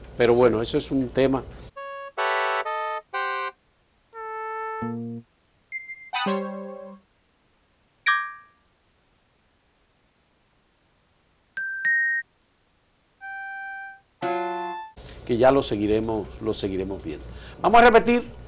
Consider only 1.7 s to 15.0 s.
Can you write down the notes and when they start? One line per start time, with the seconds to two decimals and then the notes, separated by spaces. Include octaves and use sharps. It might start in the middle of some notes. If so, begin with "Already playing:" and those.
1.77 C#5
2.18 G4 A4 B4 C#5 E5 F#5
2.65 A4 D#5
3.14 G4 C5 F#5 G5
4.15 A4
4.82 A#2 A#3
5.72 C7
6.13 F#5 G5 A5 B5 D#6 F#6
6.26 G3 C5 C#5
8.06 D6 G6 G#6 A#6 D7
11.57 G6
11.85 A#6
13.22 G5
14.22 F#3 F4 A5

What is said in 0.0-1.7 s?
Pero bueno, eso es un tema